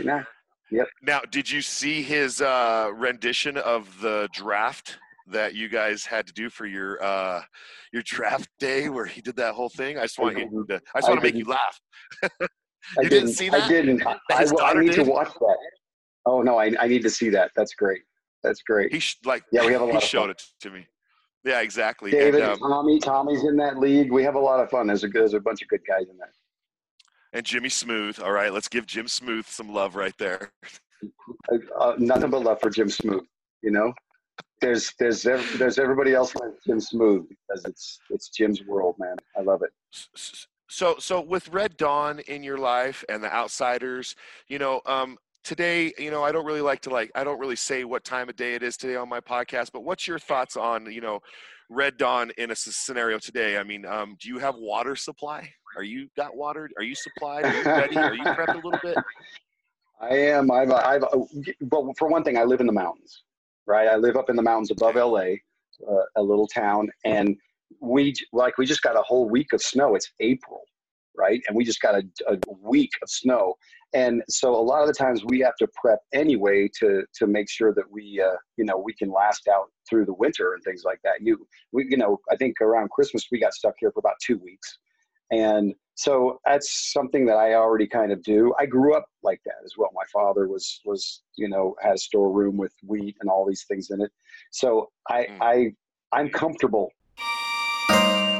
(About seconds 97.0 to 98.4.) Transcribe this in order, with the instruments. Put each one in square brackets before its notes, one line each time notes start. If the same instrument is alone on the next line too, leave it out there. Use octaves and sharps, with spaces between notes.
[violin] A#5 D6 [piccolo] D7
[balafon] G3 A3 C#5 [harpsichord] D#4 C5 [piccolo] F7